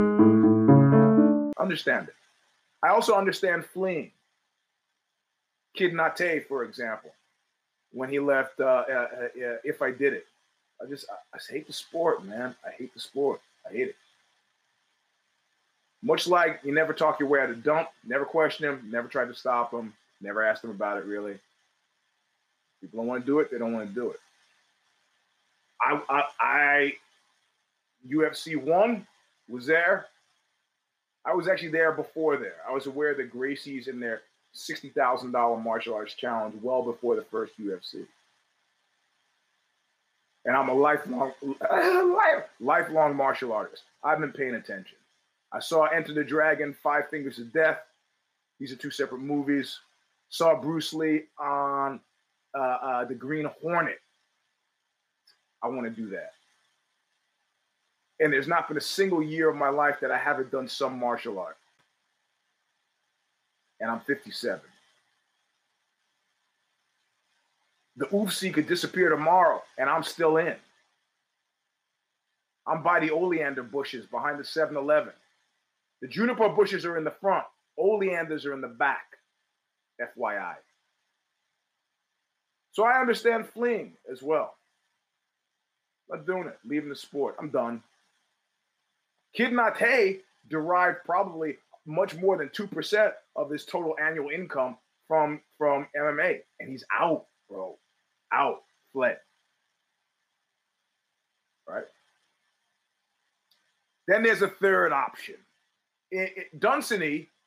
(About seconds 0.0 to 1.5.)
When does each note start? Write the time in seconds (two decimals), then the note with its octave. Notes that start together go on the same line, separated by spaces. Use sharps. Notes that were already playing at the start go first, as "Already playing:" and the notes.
Already playing: G#3
0.19 A2
0.43 A2
0.68 C#3
0.92 A3
1.17 D4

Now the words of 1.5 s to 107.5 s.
Understand it. I also understand fleeing. Kid Nate, for example, when he left uh, uh, uh, If I Did It. I just, I, I hate the sport, man. I hate the sport. I hate it. Much like you never talk your way out of dump, never question him, never tried to stop him, never asked him about it really. People don't want to do it, they don't want to do it. I, I, I UFC one was there. I was actually there before there. I was aware that Gracie's in their sixty thousand dollar martial arts challenge well before the first UFC. And I'm a lifelong lifelong martial artist. I've been paying attention. I saw Enter the Dragon, Five Fingers of Death. These are two separate movies. Saw Bruce Lee on uh, uh, the Green Hornet. I want to do that. And there's not been a single year of my life that I haven't done some martial art. And I'm 57. The UFC could disappear tomorrow, and I'm still in. I'm by the oleander bushes behind the 7 Eleven. The juniper bushes are in the front, oleanders are in the back. FYI. So I understand fleeing as well. Not doing it, leaving the sport. I'm done. Kid Nate derived probably much more than 2% of his total annual income from, from MMA. And he's out, bro. Out, fled. Right? Then there's a third option it, it, Dunsany